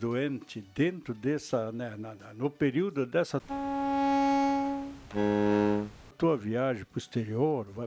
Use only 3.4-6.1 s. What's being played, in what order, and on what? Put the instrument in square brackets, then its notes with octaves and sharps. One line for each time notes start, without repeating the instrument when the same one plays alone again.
[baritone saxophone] C#4
G#2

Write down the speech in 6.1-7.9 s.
tua viagem para o exterior, vai